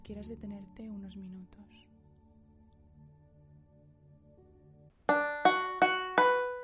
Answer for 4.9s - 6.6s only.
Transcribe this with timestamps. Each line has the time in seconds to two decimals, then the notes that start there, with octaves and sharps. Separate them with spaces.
5.09 D4
5.45 F#4
5.82 F#4
6.18 B4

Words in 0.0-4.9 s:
quieras detenerte unos minutos.